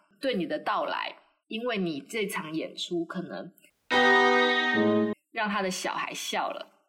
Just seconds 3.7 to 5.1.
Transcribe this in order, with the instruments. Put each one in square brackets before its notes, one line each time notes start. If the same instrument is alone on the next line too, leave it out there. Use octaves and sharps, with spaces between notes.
[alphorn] B3 [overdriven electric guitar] D#4 [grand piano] G4 B4
[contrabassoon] A2 [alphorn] G#3